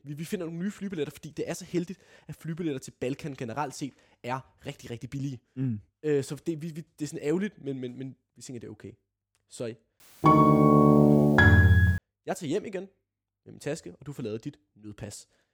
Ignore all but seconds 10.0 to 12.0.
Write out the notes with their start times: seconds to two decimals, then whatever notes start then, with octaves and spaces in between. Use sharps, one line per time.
10.24 D2 D#3 C#6
11.38 F2 G#2 G#6